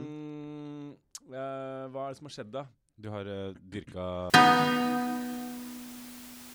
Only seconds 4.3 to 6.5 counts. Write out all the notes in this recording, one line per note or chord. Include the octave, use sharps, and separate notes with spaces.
B3 D#4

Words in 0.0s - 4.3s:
Mm, uh, hva er det som har skjedd, da? Du har uh, dyrka